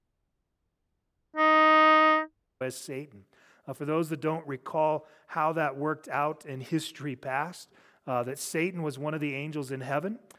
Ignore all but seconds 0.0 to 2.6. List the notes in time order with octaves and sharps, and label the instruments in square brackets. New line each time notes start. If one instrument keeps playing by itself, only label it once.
[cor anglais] D#4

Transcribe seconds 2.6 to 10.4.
as Satan. Uh, for those that don't recall how that worked out in history past, uh, that Satan was one of the angels in heaven,